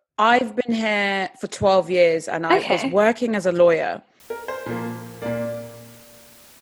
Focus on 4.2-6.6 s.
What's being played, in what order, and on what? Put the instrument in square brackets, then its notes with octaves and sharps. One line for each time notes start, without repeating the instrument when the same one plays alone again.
[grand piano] A#4
C5
A#2 F3 A#3
A#2 A#3 D5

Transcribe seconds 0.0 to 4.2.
I've been here for 12 years and I Okay. was working as a lawyer.